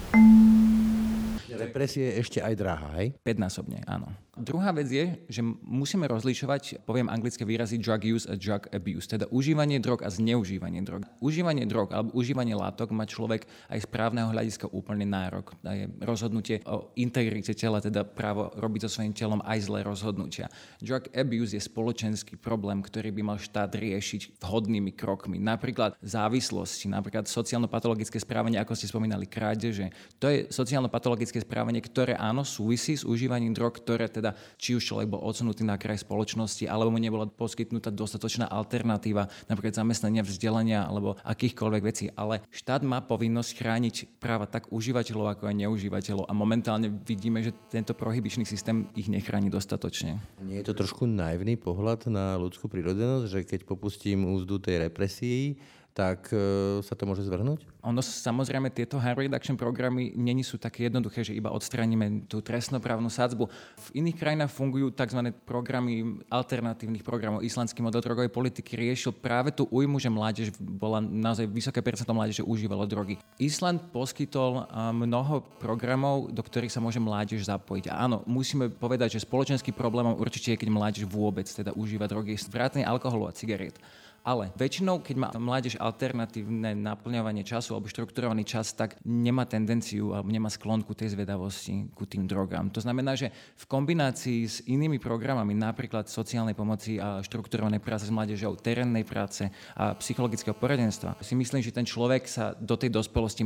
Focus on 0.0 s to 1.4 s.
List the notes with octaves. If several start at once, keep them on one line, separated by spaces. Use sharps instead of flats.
A3